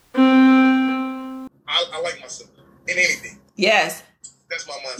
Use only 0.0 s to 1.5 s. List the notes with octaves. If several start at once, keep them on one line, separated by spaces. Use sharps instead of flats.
C4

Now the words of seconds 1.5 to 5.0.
I, I like myself in anything. Yes. That's my mindset.